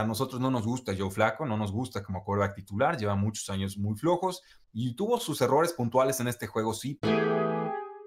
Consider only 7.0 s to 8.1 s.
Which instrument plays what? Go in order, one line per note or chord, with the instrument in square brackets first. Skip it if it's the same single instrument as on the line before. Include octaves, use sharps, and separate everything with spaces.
[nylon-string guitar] E3 A3 B3 [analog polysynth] G4 G#4